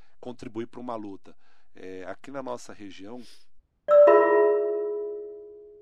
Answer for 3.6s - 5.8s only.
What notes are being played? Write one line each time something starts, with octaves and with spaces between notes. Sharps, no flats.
D5 E6
E4 F4 G#4 A#4 E5 B5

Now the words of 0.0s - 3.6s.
contribuir para uma luta. É, aqui na nossa região,